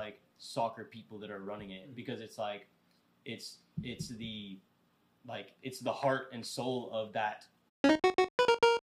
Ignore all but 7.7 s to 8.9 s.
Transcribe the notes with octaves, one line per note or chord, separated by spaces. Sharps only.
C#4
D#4
F#4
F#4
B4
A#4
A#4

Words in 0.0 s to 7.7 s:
like soccer people that are running it Mhm. because it's like it's it's the like it's the heart and soul of that